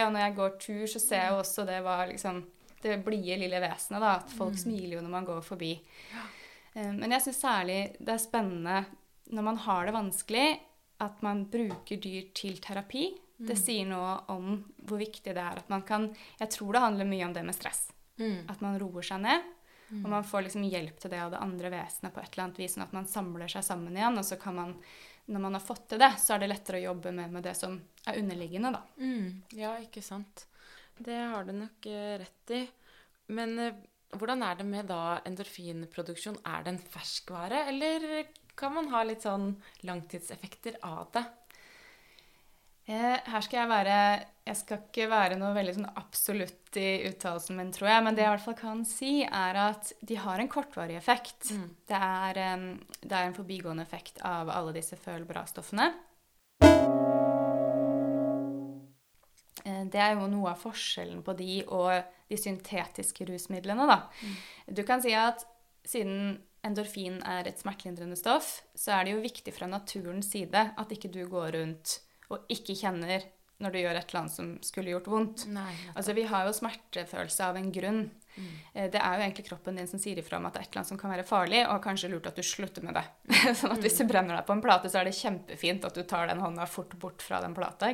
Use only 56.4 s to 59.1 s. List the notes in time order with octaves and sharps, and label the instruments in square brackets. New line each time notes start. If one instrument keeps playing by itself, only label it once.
[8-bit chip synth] F2 D4 E4 [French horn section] C3 C#4 [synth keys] D#5 E5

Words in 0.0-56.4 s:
Og når jeg går tur, så ser jeg jo også det var liksom det blide lille vesenet. da, At folk smiler jo når man går forbi. Eh, men jeg syns særlig det er spennende når man har det vanskelig, at man bruker dyr til terapi. Det sier noe om hvor viktig det er at man kan Jeg tror det handler mye om det med stress. Mm. At man roer seg ned. Og man får liksom hjelp til det av det andre vesenet på et eller annet vis, sånn at man samler seg sammen igjen. Og så kan man, når man har fått til det, så er det lettere å jobbe med, med det som er underliggende, da. Mm. Ja, ikke sant. Det har du nok eh, rett i. Men eh, hvordan er det med da endorfinproduksjon? Er det en ferskvare, eller kan man ha litt sånn langtidseffekter av det? Eh, her skal jeg være Jeg skal ikke være noe veldig sånn absolutt i uttalelsen min, tror jeg. Men det jeg i hvert fall kan si, er at de har en kortvarig effekt. Mm. Det, er, det er en forbigående effekt av alle disse føl bra-stoffene.